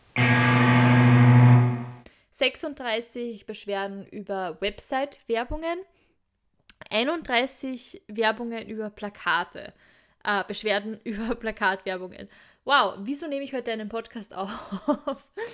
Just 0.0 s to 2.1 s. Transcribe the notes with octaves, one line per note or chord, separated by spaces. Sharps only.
B2 A#3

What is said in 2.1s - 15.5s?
36 Beschwerden über Website-Werbungen, 31 Werbungen über Plakate, äh, Beschwerden über Plakatwerbungen. Wow, wieso nehme ich heute einen Podcast auf,